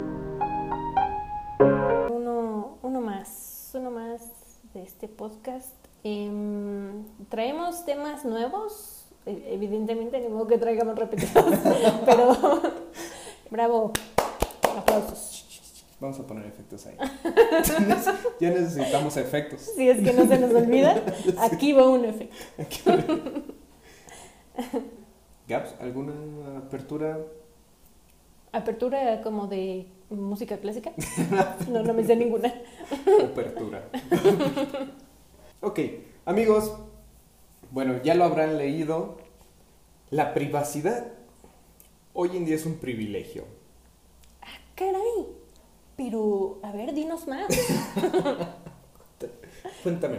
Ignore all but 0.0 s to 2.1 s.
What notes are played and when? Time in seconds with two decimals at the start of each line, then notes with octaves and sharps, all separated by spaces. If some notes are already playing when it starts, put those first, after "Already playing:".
Already playing: C3 D#3 G3
0.41 G#5
0.71 A#5
0.97 G5
1.01 G#5
1.60 C#3 G#3 C#4 C5
1.90 A#4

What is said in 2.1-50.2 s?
uno, uno más, uno más de este podcast. Em, traemos temas nuevos, e- evidentemente, ni modo que traigamos repetidos, pero bravo, aplausos. Vamos a poner efectos ahí. ya necesitamos efectos. Si es que no se nos olvida, aquí va un efecto. Gaps, ¿alguna apertura? Apertura como de música clásica. No, no me sé ninguna. Apertura. ok, amigos. Bueno, ya lo habrán leído. La privacidad hoy en día es un privilegio. Pero, a ver, dinos más. Cuéntame